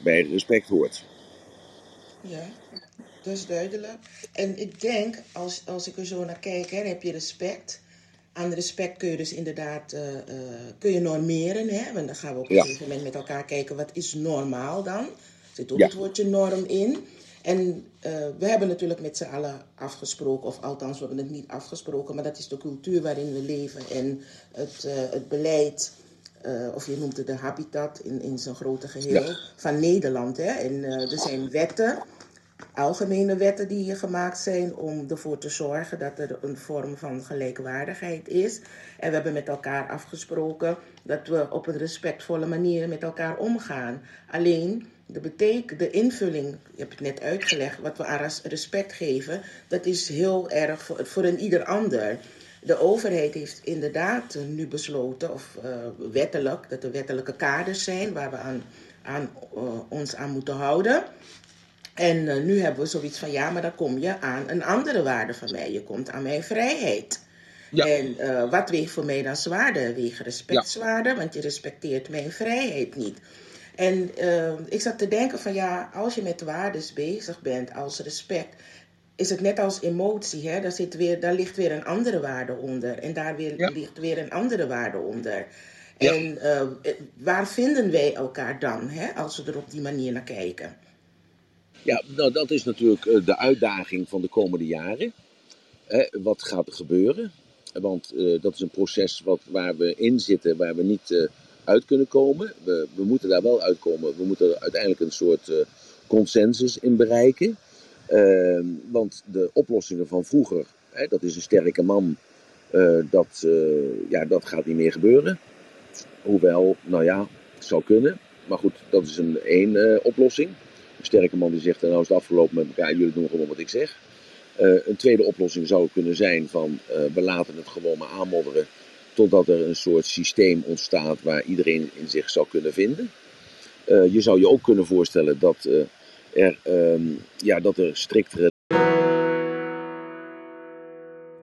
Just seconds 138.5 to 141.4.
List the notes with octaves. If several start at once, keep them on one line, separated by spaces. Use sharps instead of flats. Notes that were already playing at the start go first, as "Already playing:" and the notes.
E3 F#3 B3